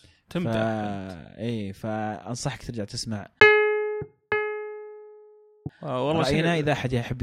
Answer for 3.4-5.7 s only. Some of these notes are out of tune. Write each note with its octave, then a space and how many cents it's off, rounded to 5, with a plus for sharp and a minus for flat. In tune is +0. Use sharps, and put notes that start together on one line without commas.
G#4 +30
G#4 +30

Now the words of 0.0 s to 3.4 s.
تمتع إي فأنصحك ترجع تسمع.